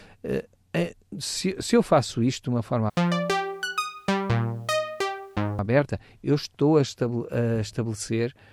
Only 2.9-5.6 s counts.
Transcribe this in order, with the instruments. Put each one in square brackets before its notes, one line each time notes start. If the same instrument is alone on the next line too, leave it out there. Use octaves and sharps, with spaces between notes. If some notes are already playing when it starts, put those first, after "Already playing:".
[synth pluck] F3
D5
G4
F#6
D#6
G3
A#2
D#5
G4
G#2